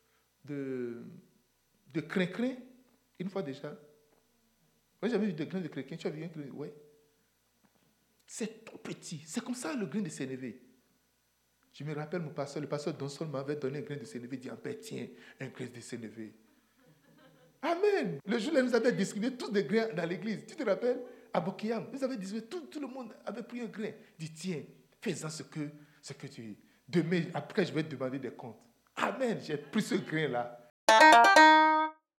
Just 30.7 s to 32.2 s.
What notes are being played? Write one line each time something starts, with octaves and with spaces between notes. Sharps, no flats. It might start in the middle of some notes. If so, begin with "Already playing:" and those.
A3
D#4
A#3
G4
D#4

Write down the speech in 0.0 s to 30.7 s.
de, de crin-crin une fois déjà? Moi, j'avais vu des grains de chrétien. Tu as vu un grain Oui. C'est tout petit. C'est comme ça le grain de sénévé. Je me rappelle mon pasteur, le pasteur Donsol m'avait donné un grain de sénévé. Dit, ah, tiens, un grain de sénévé. Amen. Le jour où nous avait distribué tous des grains dans l'église. Tu te rappelles? À Bokiam, nous avions distribué, tout, le monde avait pris un grain. Il dit, tiens, fais-en ce que, ce que tu... Demain, après, je vais te demander des comptes. Amen. J'ai pris ce grain-là.